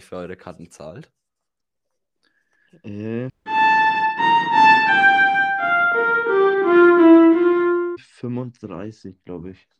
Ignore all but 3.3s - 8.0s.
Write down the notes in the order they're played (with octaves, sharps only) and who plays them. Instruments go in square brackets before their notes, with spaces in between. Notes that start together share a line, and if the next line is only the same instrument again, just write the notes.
[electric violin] A5
A#5
A5
G5
F5
A#4
G4
F4
E4
F4